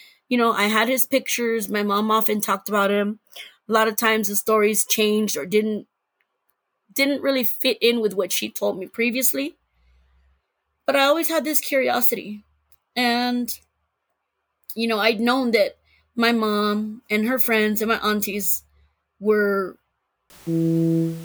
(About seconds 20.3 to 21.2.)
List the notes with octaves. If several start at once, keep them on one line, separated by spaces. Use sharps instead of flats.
E3